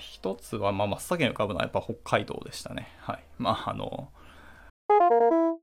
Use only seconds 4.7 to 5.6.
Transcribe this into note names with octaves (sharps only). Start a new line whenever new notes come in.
G#4
F4
A#3
A#3
E4